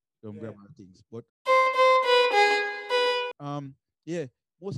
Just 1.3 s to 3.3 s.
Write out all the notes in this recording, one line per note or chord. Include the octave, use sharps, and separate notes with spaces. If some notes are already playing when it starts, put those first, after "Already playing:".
C5
C5
B4
G#4
B4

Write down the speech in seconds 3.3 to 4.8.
um, yeah, most